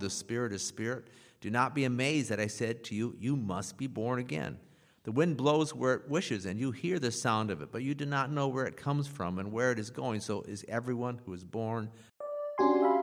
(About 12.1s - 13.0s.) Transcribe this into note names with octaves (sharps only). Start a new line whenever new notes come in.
D5
C#4 D4 F#4 G4 G#5 C6
E5 F5 B5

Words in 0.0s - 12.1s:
the Spirit is spirit. Do not be amazed that I said to you, You must be born again. The wind blows where it wishes, and you hear the sound of it, but you do not know where it comes from and where it is going. So is everyone who is born